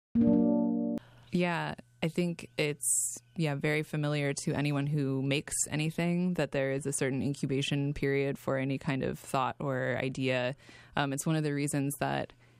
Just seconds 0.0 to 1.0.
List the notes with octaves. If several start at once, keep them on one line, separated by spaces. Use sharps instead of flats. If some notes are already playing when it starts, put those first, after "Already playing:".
A#3
D4
F#3
D4